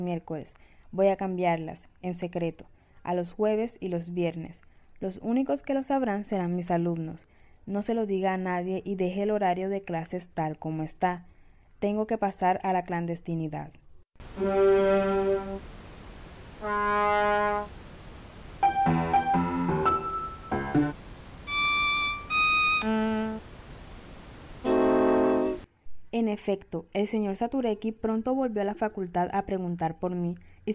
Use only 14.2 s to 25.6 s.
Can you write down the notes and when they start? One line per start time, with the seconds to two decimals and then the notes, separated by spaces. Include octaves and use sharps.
14.41 G3
16.63 G#3
18.63 G5
18.86 E2
19.13 G5
19.34 F2
19.68 D#2
19.86 E6
20.51 C#2
20.75 D3
21.50 D6
22.32 D#6
22.85 A3
24.65 A3 C4 D#4 F#4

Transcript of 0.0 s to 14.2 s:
miércoles. Voy a cambiarlas, en secreto a los jueves y los viernes. Los únicos que lo sabrán serán mis alumnos. No se lo diga a nadie y deje el horario de clases tal como está. Tengo que pasar a la clandestinidad.